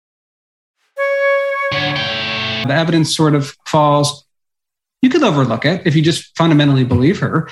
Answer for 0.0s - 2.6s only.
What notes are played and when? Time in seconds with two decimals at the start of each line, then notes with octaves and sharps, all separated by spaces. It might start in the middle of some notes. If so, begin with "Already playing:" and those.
0.97 C#5
1.72 D3 B3
1.96 A3 G5